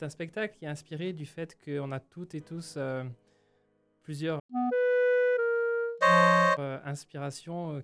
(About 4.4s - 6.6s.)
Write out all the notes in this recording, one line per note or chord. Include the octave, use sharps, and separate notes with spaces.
B3
B4
A#4
F3 C5 C#5 D#5